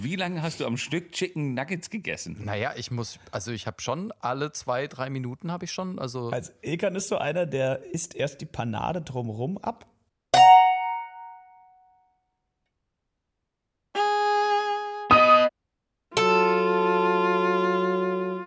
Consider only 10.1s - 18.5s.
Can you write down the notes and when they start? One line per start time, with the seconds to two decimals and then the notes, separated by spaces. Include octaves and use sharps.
10.34 F#5 A#5
13.95 G#4
15.11 B3 D#5 D#6
16.17 F#3 F4 A4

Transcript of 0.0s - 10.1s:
Wie lange hast du am Stück Chicken Nuggets gegessen? Naja, ich muss, also ich habe schon alle zwei, drei Minuten habe ich schon, also Also Ekan ist so einer, der isst erst die Panade drumrum ab